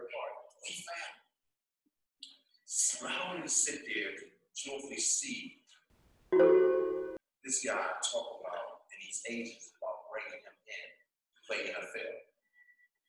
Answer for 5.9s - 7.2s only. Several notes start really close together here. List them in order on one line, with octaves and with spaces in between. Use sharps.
F#4 E4 C5 A4 G4